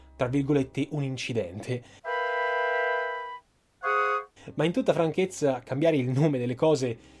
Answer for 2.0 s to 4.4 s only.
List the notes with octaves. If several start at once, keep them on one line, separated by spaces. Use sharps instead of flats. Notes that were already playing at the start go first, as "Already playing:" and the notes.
A#4 B4 E5 F5 G5 B5
G#4 C5 F5 F#5 C#6 D#6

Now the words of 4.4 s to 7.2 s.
Ma in tutta franchezza, cambiare il nome delle cose